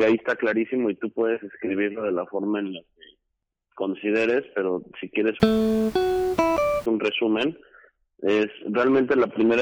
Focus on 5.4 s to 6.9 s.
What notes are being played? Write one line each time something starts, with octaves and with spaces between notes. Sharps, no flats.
A3
F#4
E4
D5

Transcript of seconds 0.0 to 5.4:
ahí está clarísimo y tú puedes escribirlo de la forma en la que consideres, pero si quieres